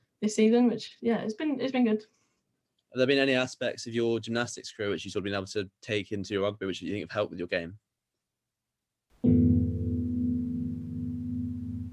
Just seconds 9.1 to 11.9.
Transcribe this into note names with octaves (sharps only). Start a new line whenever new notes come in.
F2 G#2 D#3 F3 A3 B3